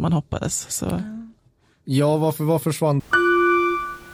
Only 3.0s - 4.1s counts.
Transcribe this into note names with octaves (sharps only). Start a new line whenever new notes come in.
F4 D6 F#6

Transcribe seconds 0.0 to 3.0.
man hoppades. Så, Ja, varför, varför försvann